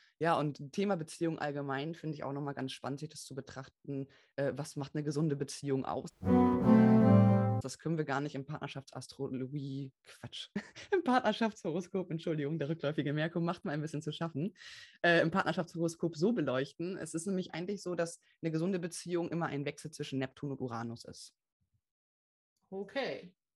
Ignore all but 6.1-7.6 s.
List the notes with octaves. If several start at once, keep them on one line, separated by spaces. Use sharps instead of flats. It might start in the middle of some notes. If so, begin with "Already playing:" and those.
F#2 F#3 B3
B2 F#3 A3 C4
A2 G3 C4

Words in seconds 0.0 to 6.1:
Ja, und Thema Beziehung allgemein finde ich auch nochmal ganz spannend, sich das zu betrachten. Äh, was macht eine gesunde Beziehung aus?